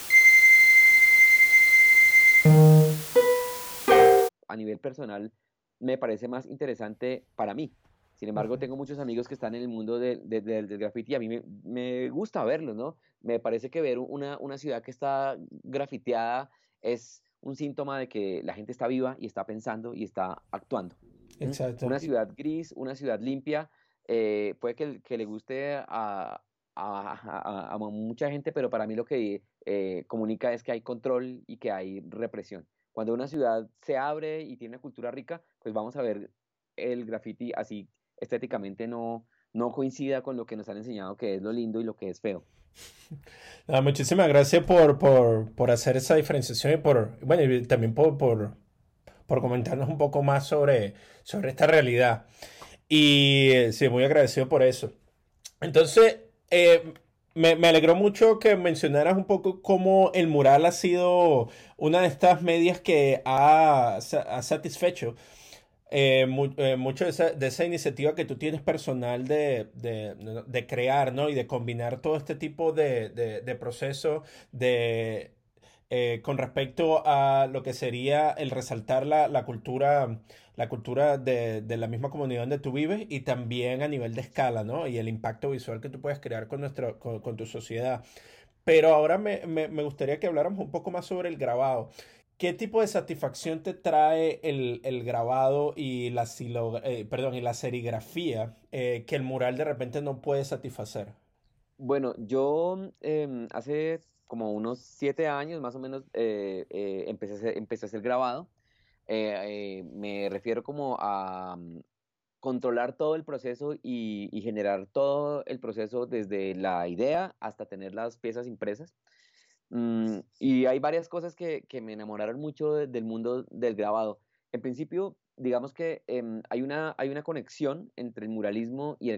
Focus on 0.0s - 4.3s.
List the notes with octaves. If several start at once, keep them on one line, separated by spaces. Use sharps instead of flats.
C7
D#3
B4
G4 A#4 C5 F#5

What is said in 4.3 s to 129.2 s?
a nivel personal, me parece más interesante para mí. Sin embargo, tengo muchos amigos que están en el mundo del graffiti y a mí me, gusta verlos, ¿no? Me parece que ver una, una ciudad que está grafiteada es un síntoma de que la gente está viva y está pensando y está actuando. Una ciudad gris, una ciudad limpia, eh, puede que, que, le guste a, a, mucha gente, pero para mí lo que eh, comunica es que hay control y que hay represión. Cuando una ciudad se abre y tiene una cultura rica, pues vamos a ver el graffiti así estéticamente no, no coincida con lo que nos han enseñado que es lo lindo y lo que es feo. muchísimas gracias por, por, hacer esa diferenciación y por, bueno, y también por, por, por, comentarnos un poco más sobre, sobre esta realidad. Y sí, muy agradecido por eso. Entonces, eh, me, me, alegró mucho que mencionaras un poco cómo el mural ha sido una de estas medias que ha, ha satisfecho eh, eh, mucho de esa, de esa, iniciativa que tú tienes personal de, de, de, crear, ¿no? Y de combinar todo este tipo de, de procesos de, eh, con respecto a lo que sería el resaltar la, la cultura, la cultura de, la misma comunidad donde tú vives y también a nivel de escala, ¿no? Y el impacto visual que tú puedes crear con, con tu sociedad. Pero ahora me, me, me, gustaría que habláramos un poco más sobre el grabado. ¿Qué tipo de satisfacción te trae el, grabado y la, eh, perdón, y la serigrafía eh, que el mural de repente no puede satisfacer? Bueno, yo em, hace como unos siete años más o menos eh, empecé, a hacer, empecé a hacer grabado. me refiero como a mm, controlar todo el proceso y, y generar todo el proceso desde la idea hasta tener las piezas impresas. Mm, y hay varias cosas que, que me enamoraron mucho del mundo del grabado. En principio, digamos que em, hay, una, hay una conexión entre el muralismo y el